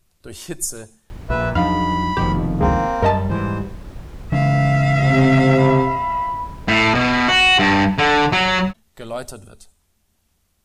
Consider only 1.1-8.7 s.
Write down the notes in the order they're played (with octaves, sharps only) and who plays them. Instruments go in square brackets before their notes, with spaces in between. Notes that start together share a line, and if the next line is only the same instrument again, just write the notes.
[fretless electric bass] A#1 A#2 [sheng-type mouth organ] B4 E5
[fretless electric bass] E2 F3 D4 [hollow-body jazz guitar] F#3 D#4 [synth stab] F5 [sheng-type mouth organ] B5
[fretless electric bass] F1 F2 [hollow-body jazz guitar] B2 D#3 F3 [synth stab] G4
[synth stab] D2 G#3 [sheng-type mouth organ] A#3 C4
[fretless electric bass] F#2 [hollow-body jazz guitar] G3 G4 [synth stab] A#4 D#5 A5
[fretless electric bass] G#2 E3 [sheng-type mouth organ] C5
[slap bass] C#3 E3 G#3 [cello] E5 F5
[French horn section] C3
[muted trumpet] B5
[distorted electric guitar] A2
B2
F#4
G2
D3
F#3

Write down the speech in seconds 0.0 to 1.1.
durch Hitze